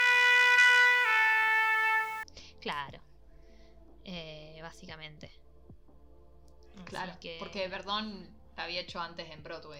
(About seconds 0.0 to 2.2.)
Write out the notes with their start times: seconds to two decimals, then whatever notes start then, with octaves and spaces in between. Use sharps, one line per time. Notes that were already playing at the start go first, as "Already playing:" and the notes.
Already playing: B4
0.57 B4
1.05 A4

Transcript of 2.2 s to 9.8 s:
Claro, Eh, básicamente. Así Claro, que- porque Verdon la había hecho antes en Broadway.